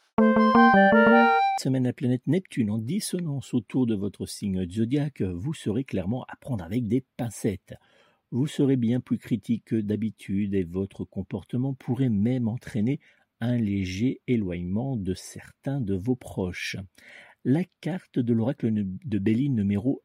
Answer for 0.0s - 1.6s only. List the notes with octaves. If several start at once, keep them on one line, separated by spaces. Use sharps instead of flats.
A3 C5
A3 C6
A#3 G5
G3 D5
A3 A#4
A3
A#3 G5